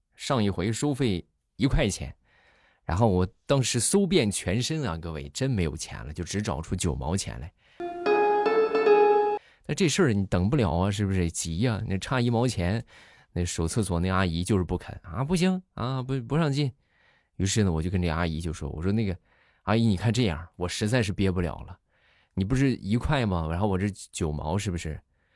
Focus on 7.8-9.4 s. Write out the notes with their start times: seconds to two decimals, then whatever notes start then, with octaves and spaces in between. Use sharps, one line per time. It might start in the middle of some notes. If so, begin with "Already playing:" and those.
Already playing: F4
8.06 G#4
8.46 A4
8.75 A4
8.86 G#4